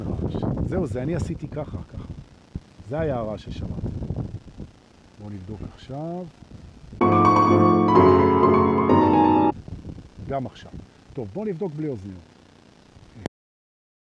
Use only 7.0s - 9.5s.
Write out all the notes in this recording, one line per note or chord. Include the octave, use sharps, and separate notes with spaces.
G#2 F3 A3 C#6
D6
C#6
C#6
G#2 F3 A3
B5
F#2 C#3 F#3 A3 C6
B5
F#2 C#3 F#3 A3 C6
C#6
C6
F#2 D#3 G3 B3 A#5
A5
G#5
A5
G3